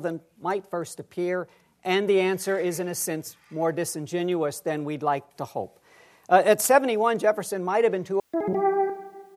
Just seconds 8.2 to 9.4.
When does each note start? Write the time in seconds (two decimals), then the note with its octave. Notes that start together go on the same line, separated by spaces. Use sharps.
8.33 E4
8.40 G#4
8.47 F#3
8.54 G4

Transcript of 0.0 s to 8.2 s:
than might first appear, and the answer is, in a sense, more disingenuous than we'd like to hope. Uh, at 71, Jefferson might have been too